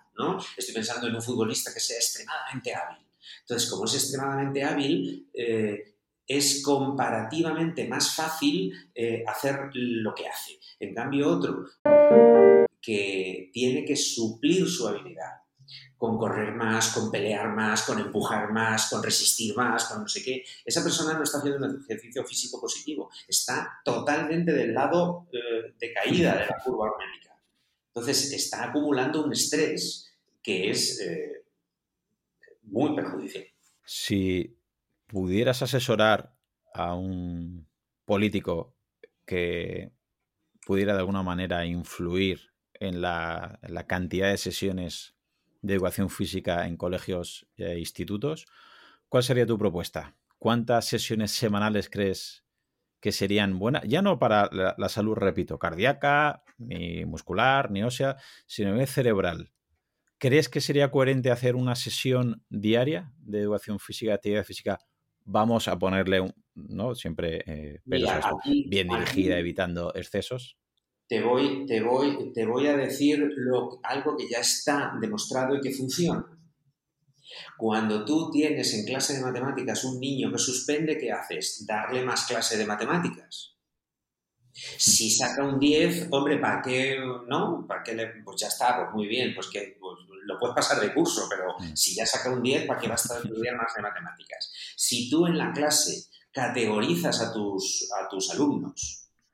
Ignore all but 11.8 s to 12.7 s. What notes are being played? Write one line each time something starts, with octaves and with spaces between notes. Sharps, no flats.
D4
A#3
G4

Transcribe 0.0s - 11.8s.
¿no? Estoy pensando en un futbolista que sea extremadamente hábil. Entonces, como es extremadamente hábil, eh, es comparativamente más fácil eh, hacer lo que hace. En cambio, otro